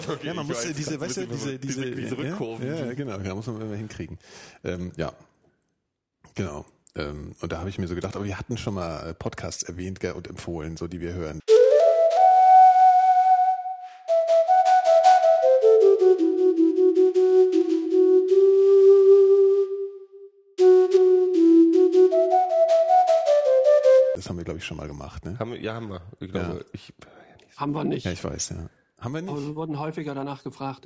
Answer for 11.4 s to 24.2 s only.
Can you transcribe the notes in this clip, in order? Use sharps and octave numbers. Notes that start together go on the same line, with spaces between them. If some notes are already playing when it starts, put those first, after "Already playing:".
A4
B4
C5
D5
E5
E5
F#5
E5
E5
F#5
F#5
E5
F#5
E5
C5
A4
G4
F#4
E4
F#4
E4
F#4
F#4
F#4
E4
F#4
E4
F#4
G4
F#4
G4
F#4
E4
F#4
F#4
E5
F#5
E5
E5
F#5
E5
D5
C5
D5
C5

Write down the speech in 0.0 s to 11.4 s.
Okay, ja, man muss weiß, ja diese, das weißt du, diese, immer- diese, diese Rückkurven. Ja, ja, genau, ja, muss man immer hinkriegen. Ähm, ja, genau. Ähm, und da habe ich mir so gedacht, aber wir hatten schon mal äh, Podcasts erwähnt gell, und empfohlen, so die wir hören.